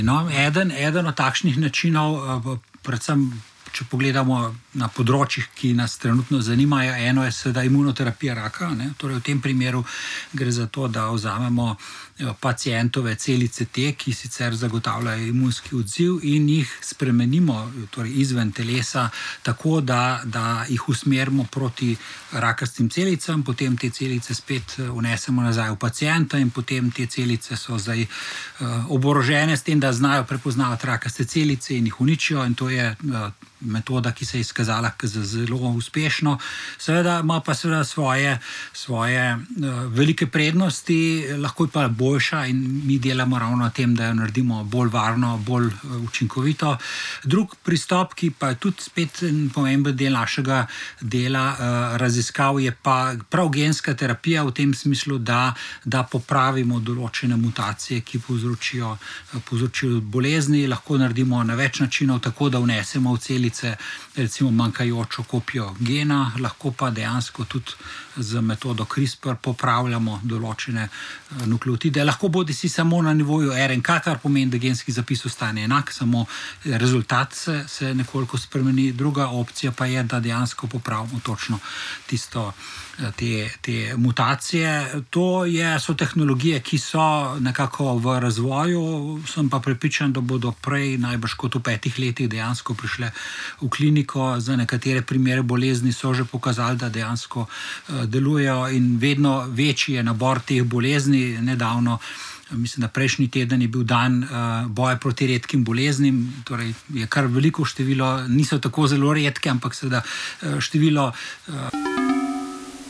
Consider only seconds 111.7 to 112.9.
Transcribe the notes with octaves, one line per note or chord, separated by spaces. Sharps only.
D4
F#4
C4
C#4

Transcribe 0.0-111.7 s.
No? Eden, eden od takšnih načinov, e, predvsem če pogledamo na področjih, ki nas trenutno zanimajo, eno je seveda imunoterapija raka. Torej, v tem primeru gre za to, da vzamemo pacijentove celice T, ki sicer zagotavljajo imunski odziv, in jih spremenimo torej izven telesa, tako da, da jih usmerimo proti rakastim celicam, potem te celice spet unesemo eh, nazaj v pacijenta, in potem te celice so zdaj uh, oborožene s tem, da znajo prepoznavati rakaste celice in jih uničijo. In to je metoda, ki se je izkazala za zelo uspešno. Seveda ima pa seveda svoje, svoje velike prednosti, lahko pa boljša in mi delamo ravno na tem, da jo naredimo bolj varno, bolj uh, učinkovito. Drug pristop, ki pa je tudi spet pomemben del našega dela uh, raziskav, je pa prav genska terapija v tem smislu, da, da popravimo določene mutacije, ki povzročijo, povzročijo bolezni. Lahko naredimo na več načinov, tako da vnesemo v celi celice, recimo manjkajočo kopijo gena, lahko pa dejansko tudi z metodo CRISPR popravljamo določene eh, nukleotide. Lahko bodi si samo na nivoju RNK, kar pomeni, da genski zapis ostane enak, samo rezultat se, se nekoliko spremeni. Druga opcija pa je, da dejansko popravimo točno tisto. Eh, te, te mutacije. To je, so tehnologije, ki so nekako v razvoju, sem pa prepričan, da bodo prej, najbrž kot v petih letih, dejansko prišle v kliniko. Za nekatere primere bolezni so že pokazali, da dejansko uh, delujejo, in vedno večji je nabor teh bolezni. Nedavno Mislim, da prejšnji teden je bil dan uh, boja proti redkim boleznim, torej je kar veliko število, niso tako zelo redke, ampak seveda število uh,